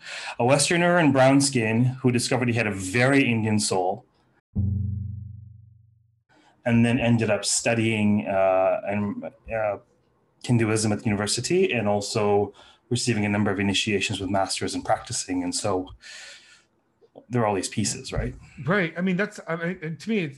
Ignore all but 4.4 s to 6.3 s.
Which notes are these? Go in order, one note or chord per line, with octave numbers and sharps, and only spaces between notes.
F#2 A#2 G3 G#3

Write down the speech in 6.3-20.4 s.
and then ended up studying uh, and uh, hinduism at the university and also receiving a number of initiations with masters and practicing and so there are all these pieces right Right. I mean, that's. I mean, to me, it's.